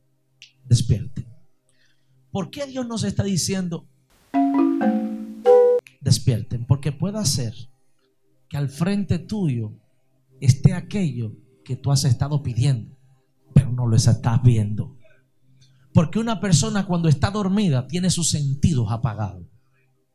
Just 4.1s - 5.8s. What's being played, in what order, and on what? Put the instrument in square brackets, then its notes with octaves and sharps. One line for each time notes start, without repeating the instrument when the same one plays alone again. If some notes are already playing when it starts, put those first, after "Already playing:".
[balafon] C#4 F5
C#4 E4
G#3 A3 C5
[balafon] G#4 G5 [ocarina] B4